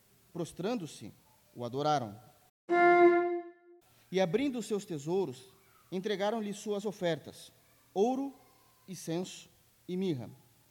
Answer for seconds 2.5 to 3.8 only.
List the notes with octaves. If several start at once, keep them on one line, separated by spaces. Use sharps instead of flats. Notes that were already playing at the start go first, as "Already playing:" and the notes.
F4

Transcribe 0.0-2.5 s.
Prostrando-se, o adoraram.